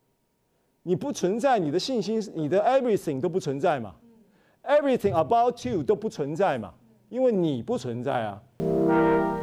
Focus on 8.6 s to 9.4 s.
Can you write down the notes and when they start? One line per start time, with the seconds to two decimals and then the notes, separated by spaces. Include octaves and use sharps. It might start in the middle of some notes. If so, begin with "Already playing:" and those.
Already playing: E3 G3 A#3 E4
8.87 G4 A#4